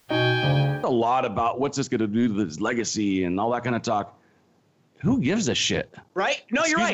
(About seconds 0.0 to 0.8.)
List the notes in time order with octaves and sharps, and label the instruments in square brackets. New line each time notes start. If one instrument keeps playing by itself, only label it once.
[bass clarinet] B2 [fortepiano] D#4 F#4 D#5 [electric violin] G5 G#5
[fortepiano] D2 [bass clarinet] C#3